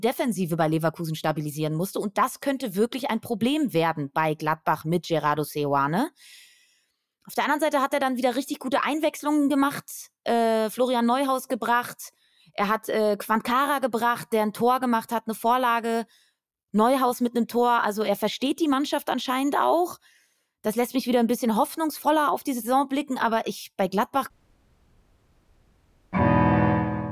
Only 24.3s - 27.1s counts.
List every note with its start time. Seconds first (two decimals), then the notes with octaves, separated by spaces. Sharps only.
26.15 E2 G#2 B2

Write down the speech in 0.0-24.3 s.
Defensive bei Leverkusen stabilisieren musste. Und das könnte wirklich ein Problem werden bei Gladbach mit Gerardo Seoane. Auf der anderen Seite hat er dann wieder richtig gute Einwechslungen gemacht, äh, Florian Neuhaus gebracht, er hat äh, Quankara gebracht, der ein Tor gemacht hat, eine Vorlage, Neuhaus mit einem Tor. Also er versteht die Mannschaft anscheinend auch. Das lässt mich wieder ein bisschen hoffnungsvoller auf die Saison blicken, aber ich bei Gladbach